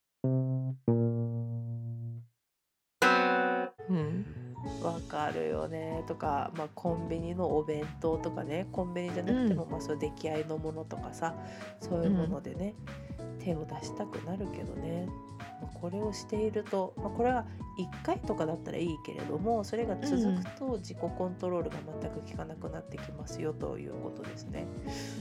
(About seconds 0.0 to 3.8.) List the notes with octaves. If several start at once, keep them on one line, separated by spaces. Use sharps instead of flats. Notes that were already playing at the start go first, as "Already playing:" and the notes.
C3
A#2
F#3 B3 C4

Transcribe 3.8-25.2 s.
うんわかるよね。とか、まあ、コンビニのお弁当とかね。コンビニじゃなくても、まあ、そう出来合いのものとかさそういうものでね、手を出したくなるけどね、まあ、これをしていると、まあ、これは 1回とかだったらいいけれどもそれが続くと自己コントロールが全く効かなくなってきますよということですね。